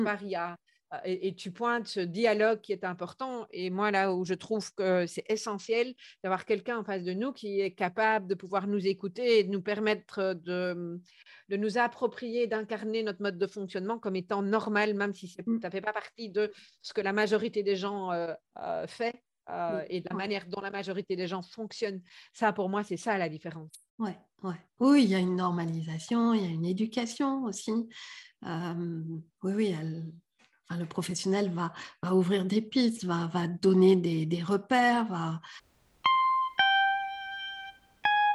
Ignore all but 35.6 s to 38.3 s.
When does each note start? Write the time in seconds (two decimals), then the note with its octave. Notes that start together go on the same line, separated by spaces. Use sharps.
36.06 C6
36.59 G5
38.05 G#5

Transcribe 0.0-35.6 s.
part, il y a euh, et, tu pointes ce dialogue qui est important. Et moi, là où je trouve que c'est essentiel d'avoir quelqu'un en face de nous qui est capable de pouvoir nous écouter et de nous permettre de, de nous approprier, d'incarner notre mode de fonctionnement comme étant normal, même si ça ne fait pas partie de ce que la majorité des gens euh, euh, fait. et de la manière dont la majorité des gens fonctionnent. Ça, pour moi, c'est ça la différence. Ouais, Oui, il y a une normalisation, il y a une éducation aussi. oui, oui, elle, le professionnel va, ouvrir des pistes, va, donner des, repères, va,